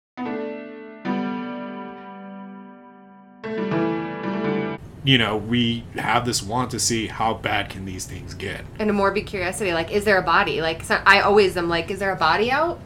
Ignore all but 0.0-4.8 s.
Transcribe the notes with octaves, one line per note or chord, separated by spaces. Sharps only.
B3
A3 D4
G3 B3
A3
G3
E3 A3
G3
A3
D3 G3